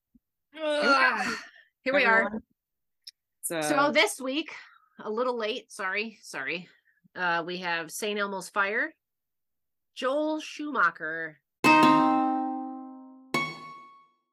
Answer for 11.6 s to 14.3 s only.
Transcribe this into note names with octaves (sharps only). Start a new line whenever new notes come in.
D#4 C5
C4
C#6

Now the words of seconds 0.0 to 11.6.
Ugh. Here we are. So, So this week, a little late, sorry, sorry. Uh we have St. Elmo's Fire, Joel Schumacher,